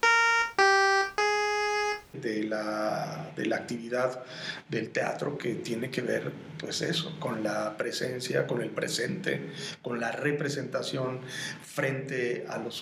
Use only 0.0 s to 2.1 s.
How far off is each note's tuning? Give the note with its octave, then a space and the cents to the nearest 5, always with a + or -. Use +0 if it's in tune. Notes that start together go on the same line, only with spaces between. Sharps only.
A#4 -15
G4 -5
G#4 +5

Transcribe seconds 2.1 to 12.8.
de la, de la actividad del teatro que tiene que ver, pues eso, con la presencia, con el presente, con la representación frente a los